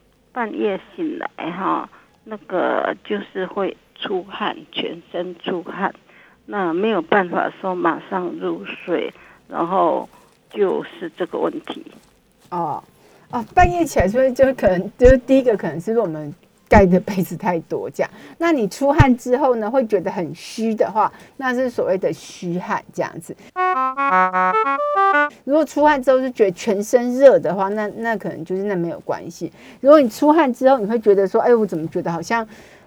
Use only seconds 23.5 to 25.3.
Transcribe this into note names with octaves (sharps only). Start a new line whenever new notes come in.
F#4
C4
C#4
F#3
F#3
A4
C#4
D5
G4
D4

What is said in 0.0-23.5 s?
半夜醒来哈，那个就是会出汗，全身出汗，那没有办法说马上入睡，然后。就是这个问题，哦哦，半夜起来，所以就可能就是第一个可能是我们盖的被子太多，这样。那你出汗之后呢，会觉得很虚的话，那是所谓的虚汗这样子。